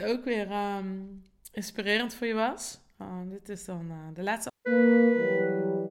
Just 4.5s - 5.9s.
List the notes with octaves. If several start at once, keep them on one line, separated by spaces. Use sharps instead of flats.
A#3 B4
E3 F#3 G3